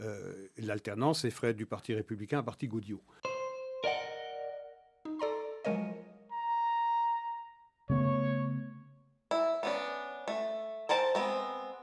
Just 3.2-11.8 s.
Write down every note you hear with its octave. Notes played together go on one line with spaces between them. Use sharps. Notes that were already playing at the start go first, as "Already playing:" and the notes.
C5
A#4 D5 D#5 F#5
D#4
A4 D5 A#5 C6
F3 F#3 G#3 A#4 C#5 D#5
A#5
C#3 A3 B3 C#5
E4
B3 C#4 D4
A3
A4 A#4 C5 A5
G#3 B3 C4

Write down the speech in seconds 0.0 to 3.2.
l'alternance et ferait du Parti républicain un parti Gaudio